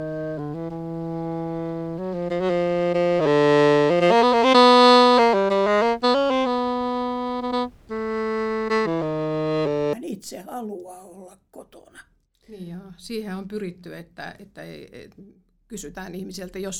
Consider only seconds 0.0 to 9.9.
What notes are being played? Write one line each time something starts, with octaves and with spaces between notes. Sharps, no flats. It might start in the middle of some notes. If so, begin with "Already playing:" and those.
Already playing: D#3
D3
E3
E3
F#3
F3
F3
F#3
F3
F3
D#3
D3
F3
F3
A#3
B3
A#3
C4
B3
A#3
G3
G3
G#3
A#3
B3
C#4
C4
B3
B3
B3
A3
A3
E3
D#3
D3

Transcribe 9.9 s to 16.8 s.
hän itse haluaa olla kotona. Niin joo. Siihen on pyritty, että, että ei, kysytään ihmisiltä, jos